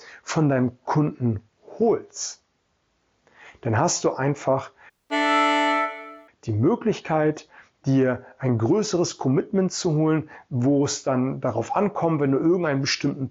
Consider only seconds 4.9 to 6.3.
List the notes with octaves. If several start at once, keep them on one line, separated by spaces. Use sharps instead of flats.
D4 A4 E5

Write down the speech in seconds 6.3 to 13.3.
die Möglichkeit, dir ein größeres Commitment zu holen, wo es dann darauf ankommt, wenn du irgendeinen bestimmten